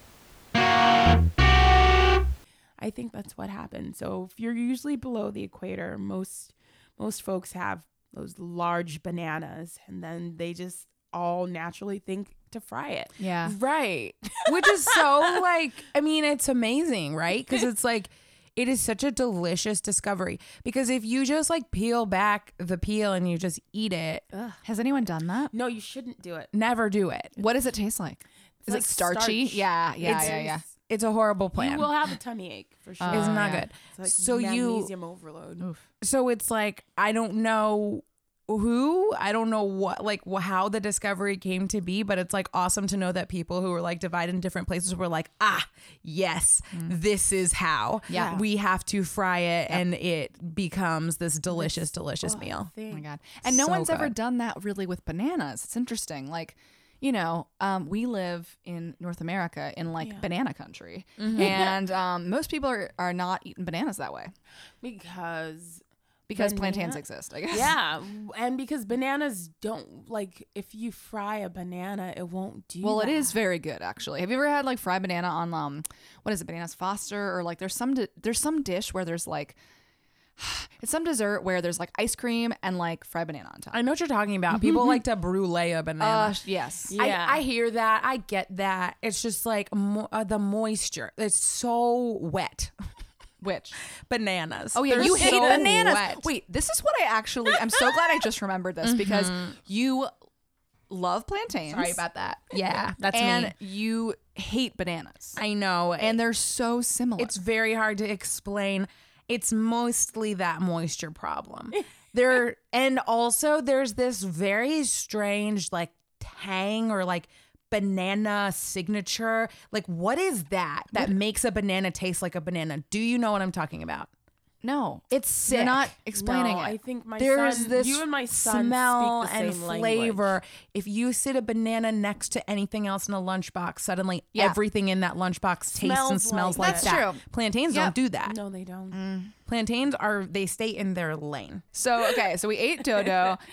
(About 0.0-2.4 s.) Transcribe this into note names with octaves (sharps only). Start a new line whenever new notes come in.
A#3 F#4
E2
C2 F#4 G4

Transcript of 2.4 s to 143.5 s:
I think that's what happened. So if you're usually below the equator, most most folks have those large bananas and then they just all naturally think to fry it. Yeah. Right. Which is so like I mean it's amazing, right? Cuz it's like it is such a delicious discovery because if you just like peel back the peel and you just eat it, Has anyone done that? No, you shouldn't do it. never do it. What does it taste like? Is like it starchy? starch. Yeah, yeah, It's- yeah, yeah. It's a horrible plan. You will have a tummy ache for sure. it's not yeah. good. It's like so you magnesium overload. so it's like I don't know who I don't know what like how the discovery came to be, but it's like awesome to know that people who were like divided in different places were like, ah, yes, this is how. Yeah. we have to fry it, and it becomes this delicious, delicious meal. Oh my god. And no So one's ever done that really with bananas. It's interesting. Like, you know, um, we live in North America in like banana country. And um, most people are, are not eating bananas that way Because because Banana- plantains exist, I guess. yeah, and because bananas don't like if you fry a banana, it won't do. Well, it that. is very good actually. Have you ever had like fried banana on um what is it, bananas Foster or like there's some di- there's some dish where there's like it's some dessert where there's like ice cream and like fried banana on top. I know what you're talking about. People like to brulee a banana. Uh, yes. Yeah. I, I hear that. I get that. It's just like mo- uh, the moisture. It's so wet. Which? Bananas. Oh yeah, They're you hate bananas. wet. Wait, this is what I actually. I'm so glad I just remembered this mm-hmm. because you love plantains. Sorry about that. Yeah, that's and me. you hate bananas, I know. and they're so similar. it's very hard to explain. It's mostly that moisture problem. there and also there's this very strange like tang or like banana signature. Like what is that that makes a banana taste like a banana? Do you know what I'm talking about? no, It's sick. you're not explaining No, it. I think my There's son, this you and my son smell speak the and same language. flavor. If you sit a banana next to anything else in a lunchbox, suddenly Yeah. everything in that lunchbox tastes Smells and smells like like, That's that. true. Plantains Yep. don't do that. No, they don't. Mm. Plantains are they stay in their lane. So okay, so we ate dodo.